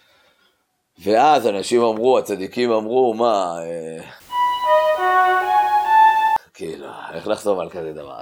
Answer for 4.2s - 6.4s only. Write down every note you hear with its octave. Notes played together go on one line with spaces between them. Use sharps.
B5
D#5
F#4
G#5
A5